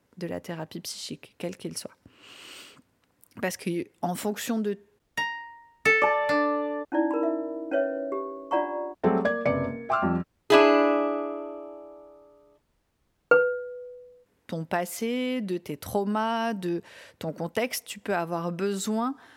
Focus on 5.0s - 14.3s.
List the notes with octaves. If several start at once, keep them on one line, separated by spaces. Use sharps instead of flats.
A#5
A4
D5 A5
D4
C#4 D#4 E4 D5
A#4 B5
E5
C#4 B4 C#5 E5
G4
D4 F4 D5 F#5 A#5 C#6
F#3 G3 A3 C4 G#4 A4
A#3 D5 G#6
F#1 C3 B4 D5 C#7
A#3
E5 G5 C6 D6 E6 F6
F2 F3 G3
D4 E4 G#4
B4